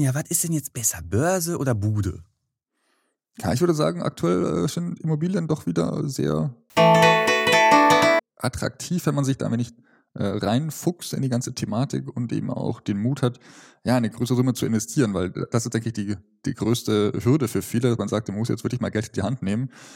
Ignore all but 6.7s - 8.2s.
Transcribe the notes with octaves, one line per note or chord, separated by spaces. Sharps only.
E3 A3
A4
F#4 B4
F#4 B4
B4
E4 A4
D4 F#4
B3 E4
E4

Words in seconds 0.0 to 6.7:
Ja, was ist denn jetzt besser, Börse oder Bude? Ja, ich würde sagen, aktuell äh, sind Immobilien doch wieder sehr